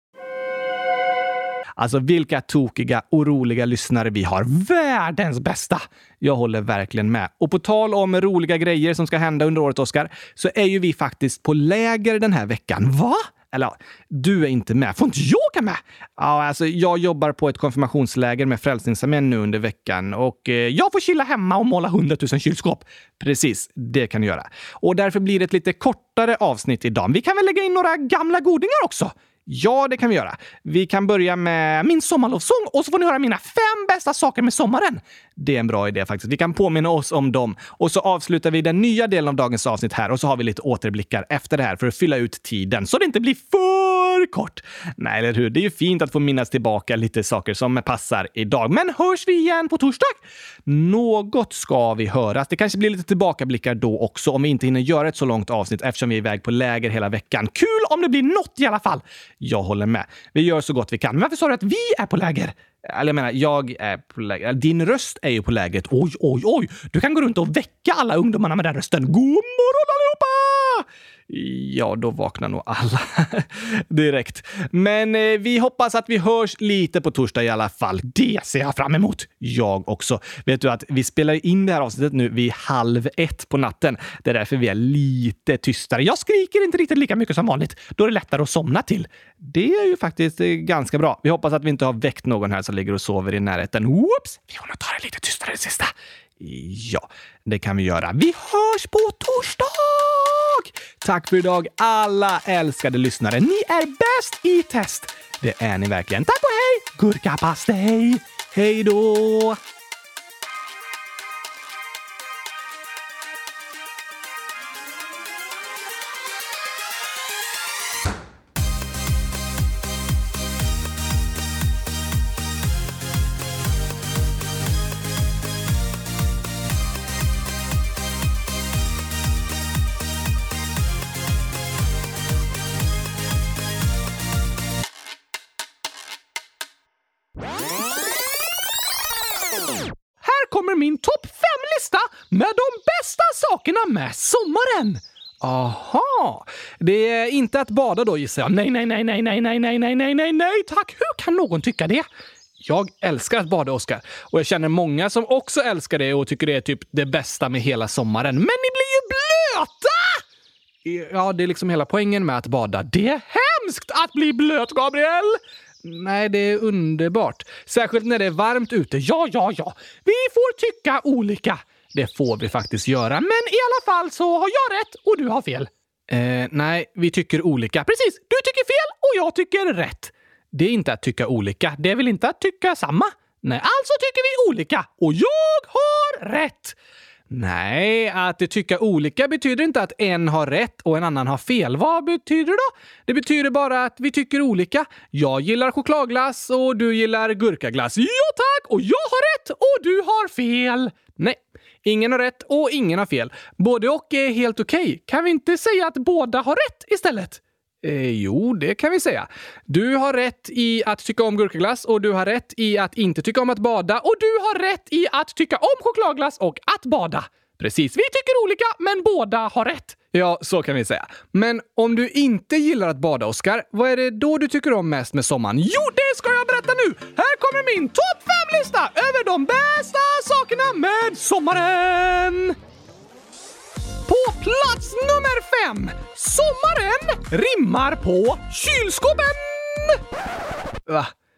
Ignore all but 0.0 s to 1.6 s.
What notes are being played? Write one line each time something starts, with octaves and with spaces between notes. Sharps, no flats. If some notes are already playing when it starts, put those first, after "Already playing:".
C5 F#5